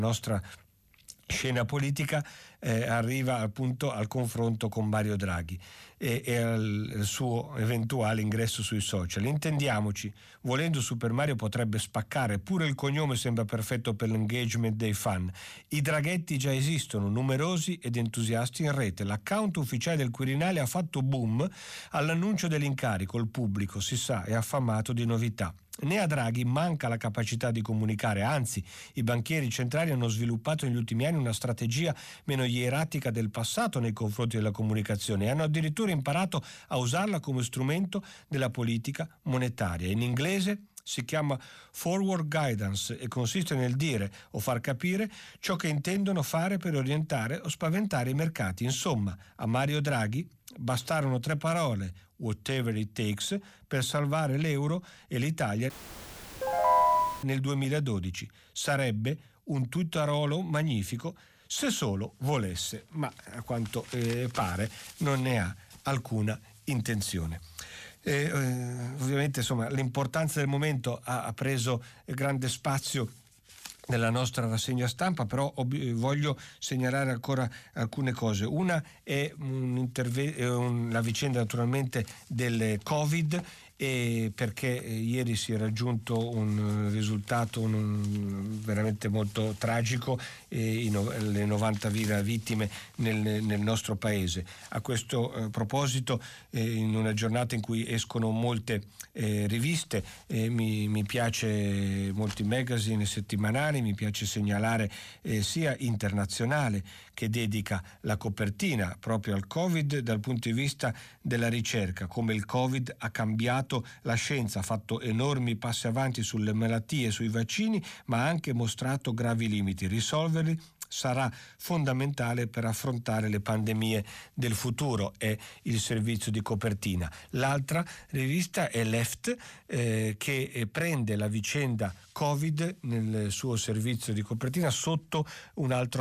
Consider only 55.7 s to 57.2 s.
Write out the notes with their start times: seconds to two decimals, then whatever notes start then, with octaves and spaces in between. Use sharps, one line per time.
56.41 C5
56.47 G#5
56.53 F5
56.59 D#5
56.64 B5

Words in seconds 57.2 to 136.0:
nel 2012. Sarebbe un tuttarolo magnifico se solo volesse, ma a quanto eh, pare non ne ha alcuna intenzione. Eh, eh, ovviamente insomma, l'importanza del momento ha, ha preso grande spazio nella nostra rassegna stampa, però voglio segnalare ancora alcune cose. Una è un interve- la vicenda naturalmente del Covid e perché eh, ieri si è raggiunto un risultato un, veramente molto tragico, eh, no, le 90.000 vittime nel, nel, nostro paese. A questo eh, proposito, eh, in una giornata in cui escono molte eh, riviste, eh, mi, mi, piace molti magazine settimanali, mi piace segnalare sia internazionale che dedica la copertina proprio al Covid dal punto di vista della ricerca, come il Covid ha cambiato fatto la scienza, ha fatto enormi passi avanti sulle malattie, sui vaccini, ma ha anche mostrato gravi limiti. Risolverli sarà fondamentale per affrontare le pandemie del futuro, è il servizio di copertina. L'altra rivista è Left eh, che eh, prende la vicenda Covid nel suo servizio di copertina sotto un altro